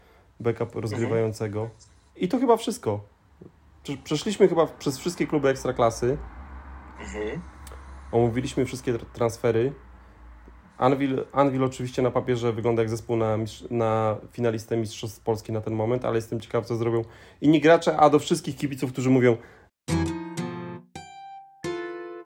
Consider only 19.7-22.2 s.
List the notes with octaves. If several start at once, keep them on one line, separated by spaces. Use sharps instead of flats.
F2 E3 F#3 G3 E4 G#5
F3 D#4
G#2 B2 F3 A3
G5
F4 A4 B4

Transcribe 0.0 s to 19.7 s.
backup rozgrywającego. Mhm. I to chyba wszystko. Przeszliśmy chyba przez wszystkie kluby ekstraklasy. Mhm. Omówiliśmy wszystkie transfery. Anvil, Anvil oczywiście na papierze wygląda jak zespół na, na finalistę Mistrzostw Polski na ten moment, ale jestem ciekaw, co zrobią inni gracze, a do wszystkich kibiców, którzy mówią,